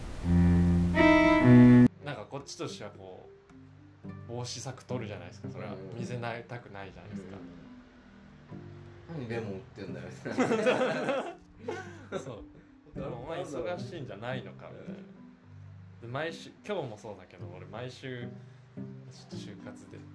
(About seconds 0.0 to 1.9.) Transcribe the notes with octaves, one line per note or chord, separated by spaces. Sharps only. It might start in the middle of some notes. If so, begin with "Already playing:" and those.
F2
D#4 E4
B2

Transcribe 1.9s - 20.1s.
なんかこっちとしてはこう防止策取るじゃないですか。それはうん。見せないたくないじゃないですか、何レモン売ってんだよ。みたいなそうでもお前忙しいんじゃないのかみたいな。で毎週今日もそうだけど俺毎週ちょっと就活で